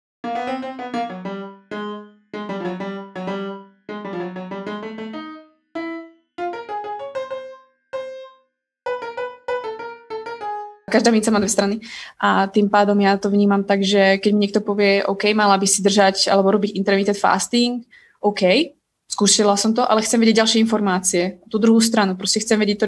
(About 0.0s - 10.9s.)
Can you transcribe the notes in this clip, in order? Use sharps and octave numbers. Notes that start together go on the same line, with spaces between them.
A#3
B3
C4
C4
B3
A#3
F#3
G3
G#3
G#3
G3
F3
F#3
G3
F#3
G3
G#3
G3
F3
F#3
F#3
G3
G#3
A3
A3
D#4
E4
F4
A#4
G#4
G#4
C#5
C5
C5
C5
B4
A#4
B4
B4
A4
A#4
A4
A#4
G#4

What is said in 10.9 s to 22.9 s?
každá mince má dve strany a tým pádom ja to vnímam tak, že keď mi niekto povie, OK, mala by si držať alebo robiť intermittent fasting, OK, skúšala som to, ale chcem vedieť ďalšie informácie, tú druhú stranu, proste chcem vedieť to